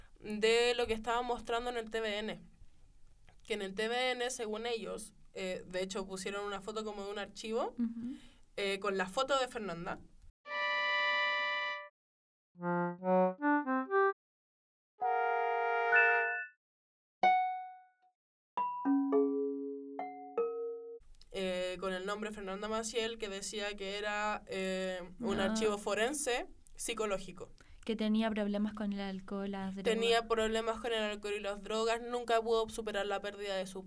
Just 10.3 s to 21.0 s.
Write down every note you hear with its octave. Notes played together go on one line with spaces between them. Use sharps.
D5 B5
F3
F#3
D4
C4
G4
G#4 A#4 F5 F#5
F#6 A6 E7
F#5
B5
C#4
G#4
F#5
A#4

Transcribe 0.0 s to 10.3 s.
de lo que estaba mostrando en el TVN. Que en el TVN, según ellos, eh, de hecho pusieron una foto como de un archivo eh, con la foto de Fernanda,